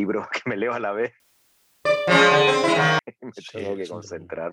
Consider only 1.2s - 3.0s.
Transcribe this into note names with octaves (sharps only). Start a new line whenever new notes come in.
D5
F3 G#3 C#4
D3
C4
G#3 E4
D#3 F#3 A#3